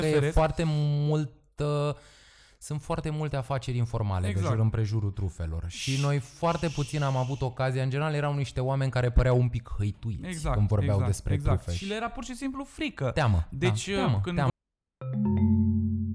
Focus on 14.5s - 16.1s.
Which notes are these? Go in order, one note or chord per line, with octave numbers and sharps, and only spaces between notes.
C3
G#3
F#2
A3